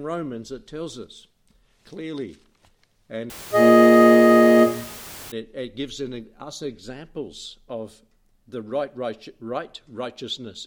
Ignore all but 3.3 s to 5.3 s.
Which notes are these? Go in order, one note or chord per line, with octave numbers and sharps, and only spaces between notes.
A#2 G#4 D#5